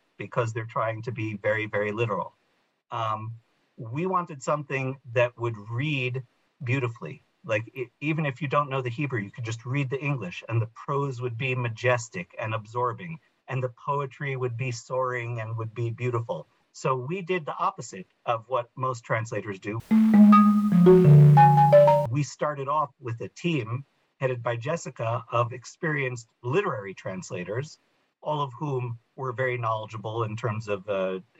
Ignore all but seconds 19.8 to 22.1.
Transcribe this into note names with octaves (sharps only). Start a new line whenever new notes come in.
A3
G#3
D#6
F3
F#4
D3
G#5
G#5
D5
A#5